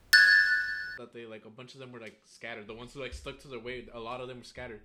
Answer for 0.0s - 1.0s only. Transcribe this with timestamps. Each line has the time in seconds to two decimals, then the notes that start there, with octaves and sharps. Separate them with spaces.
0.13 F#6 G#6 A6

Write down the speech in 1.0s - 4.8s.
That they like a bunch of them were like scattered. The ones who like stuck to their way, a lot of them were scattered.